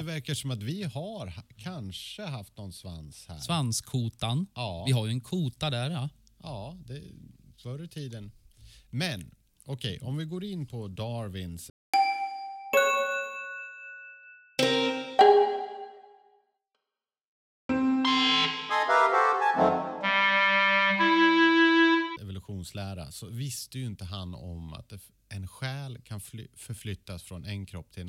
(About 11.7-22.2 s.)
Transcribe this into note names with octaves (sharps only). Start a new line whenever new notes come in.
G5
C#5 F#6 E7
C4 A#4
G#4 G5
C4
A4 C6
A4 D#5 G#5 C6 D#6
G4 A#4 B4 E5 F5
F#4 G4 A4 C5
G#5 A5
F2 D#3 F#3 A3 C4
G3
E4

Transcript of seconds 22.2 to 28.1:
evolutionslära så visste ju inte han om att det- en själ kan fly- förflyttas från en kropp till en